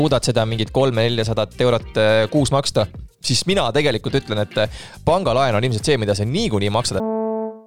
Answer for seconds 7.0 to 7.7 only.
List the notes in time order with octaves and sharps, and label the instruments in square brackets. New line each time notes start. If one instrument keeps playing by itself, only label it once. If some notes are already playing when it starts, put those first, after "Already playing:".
Already playing: [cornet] A3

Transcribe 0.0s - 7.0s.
suudad seda mingit kolme-neljasadat eurot kuus maksta siis mina tegelikult ütlen, et pangalaen on ilmselt see, mida sa niikuinii maksad,